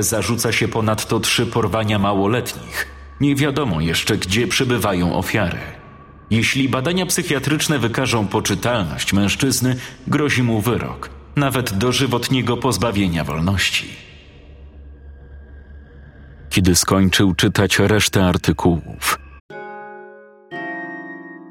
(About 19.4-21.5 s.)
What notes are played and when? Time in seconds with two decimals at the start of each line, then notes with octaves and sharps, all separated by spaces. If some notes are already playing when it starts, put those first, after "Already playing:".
19.50 G#3 F#4 C#5
20.51 F3 G3 C#4 D#4 E4 A#6